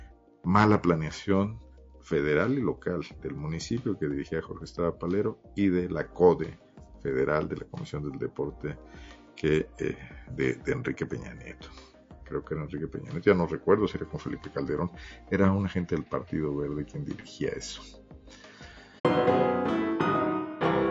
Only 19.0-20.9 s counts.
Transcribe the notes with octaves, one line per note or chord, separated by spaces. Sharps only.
B2 D3 F#3 B3 C6
F#2 B3 G#4 C5
A3 E4
A1 F#3 D#6
D#4
C2 E3 G4 A#4 F5 C#6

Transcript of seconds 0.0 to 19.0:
mala planeación federal y local del municipio que dirigía Jorge Estrada Palero y de la CODE federal de la Comisión del Deporte que eh, de, Enrique Peña Nieto. Creo que era Enrique Peña Nieto, ya no recuerdo si era con Felipe Calderón, era un agente del Partido Verde quien dirigía eso.